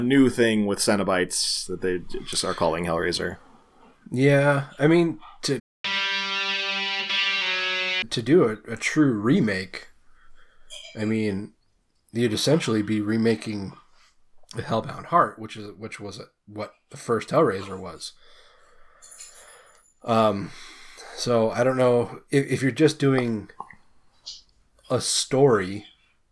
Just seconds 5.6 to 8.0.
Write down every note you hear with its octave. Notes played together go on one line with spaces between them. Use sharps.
G3
G3
F#3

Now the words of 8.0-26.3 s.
to do a, a true remake, I mean you'd essentially be remaking the Hellbound Heart, which is which was what the first Hellraiser was. Um, so I don't know if, if you're just doing a story